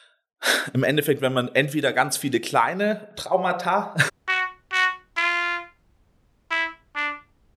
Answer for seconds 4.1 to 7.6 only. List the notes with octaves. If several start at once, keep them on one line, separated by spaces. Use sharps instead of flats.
F#4
F#4
F4
E4
D4